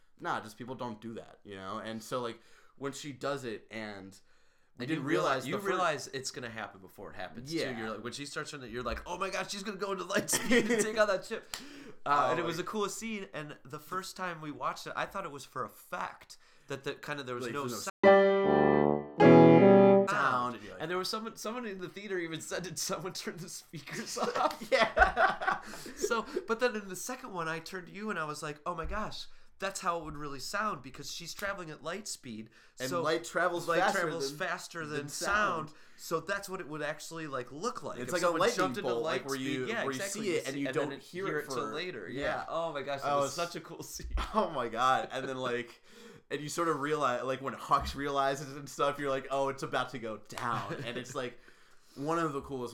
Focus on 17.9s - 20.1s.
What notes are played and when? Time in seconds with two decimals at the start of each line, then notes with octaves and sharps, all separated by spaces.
18.03 G3 D5 G5
18.45 D2
19.20 B2 E3 C#4 G#4
19.60 G3